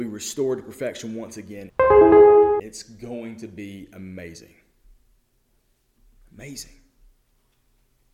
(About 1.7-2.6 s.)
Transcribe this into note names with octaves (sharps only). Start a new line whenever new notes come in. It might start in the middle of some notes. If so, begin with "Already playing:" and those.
C5
G#4
E4
G#4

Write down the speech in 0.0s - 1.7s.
be restored to perfection once again